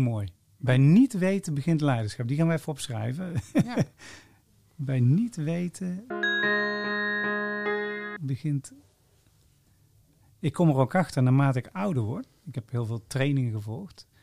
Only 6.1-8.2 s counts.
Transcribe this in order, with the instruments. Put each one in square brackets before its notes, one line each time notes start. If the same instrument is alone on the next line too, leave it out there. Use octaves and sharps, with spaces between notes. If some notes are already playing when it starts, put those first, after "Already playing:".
Already playing: [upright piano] G#3 F4
[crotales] G#6
[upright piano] G#3 [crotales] A#6
[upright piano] G#3
G#3
G#4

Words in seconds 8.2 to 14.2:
begint. Ik kom er ook achter naarmate ik ouder word. Ik heb heel veel trainingen gevolgd.